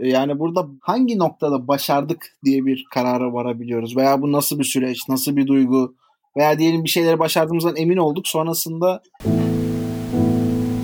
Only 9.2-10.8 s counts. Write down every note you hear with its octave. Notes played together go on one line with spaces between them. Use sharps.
A2 E3 B3
A2 E3 B3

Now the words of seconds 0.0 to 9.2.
Yani burada hangi noktada başardık diye bir karara varabiliyoruz? Veya bu nasıl bir süreç, nasıl bir duygu? Veya diyelim bir şeyleri başardığımızdan emin olduk. Sonrasında